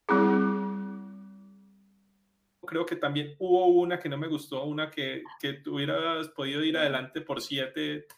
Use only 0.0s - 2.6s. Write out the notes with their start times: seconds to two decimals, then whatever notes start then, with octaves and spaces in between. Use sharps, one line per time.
0.09 G3 C4 E4 G#4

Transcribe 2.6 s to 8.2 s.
creo que también hubo una que no me gustó, una que, que hubieras podido ir adelante por siete,